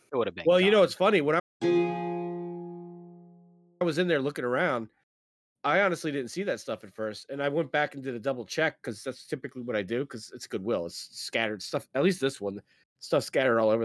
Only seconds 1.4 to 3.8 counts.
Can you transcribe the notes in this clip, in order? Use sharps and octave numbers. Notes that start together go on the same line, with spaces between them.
F3 G#4 G#5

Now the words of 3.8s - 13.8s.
was in there looking around, I honestly didn't see that stuff at first. And I went back and did a double check because that's typically what I do because it's Goodwill. It's scattered stuff. At least this one, stuff scattered all over